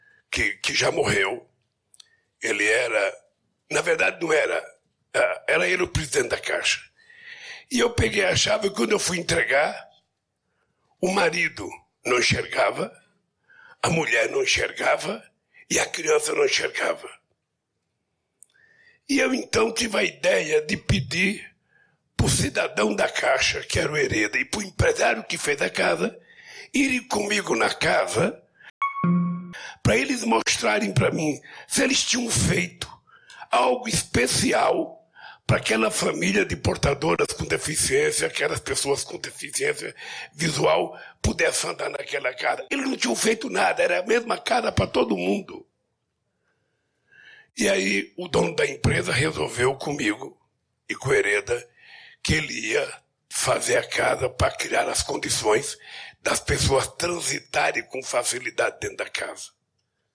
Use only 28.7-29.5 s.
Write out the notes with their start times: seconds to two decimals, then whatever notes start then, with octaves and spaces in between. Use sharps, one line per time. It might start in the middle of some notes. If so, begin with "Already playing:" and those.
28.82 C#6
29.04 F3